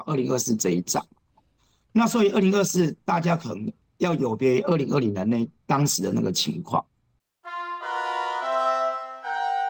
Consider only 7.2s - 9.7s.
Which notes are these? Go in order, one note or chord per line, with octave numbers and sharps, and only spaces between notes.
F4
F4 F#4 A#4 B4 D#5 B5
C4 E5
A#4 F#5 G5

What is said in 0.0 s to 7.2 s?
二零二四这一仗，那所以二零二四大家可能。要有别于二零二零年那当时的那个情况，